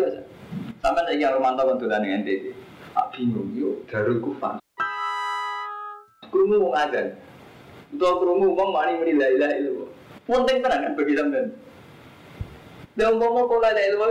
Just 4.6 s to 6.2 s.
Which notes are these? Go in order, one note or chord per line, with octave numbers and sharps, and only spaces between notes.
G#4 B5 E6 G6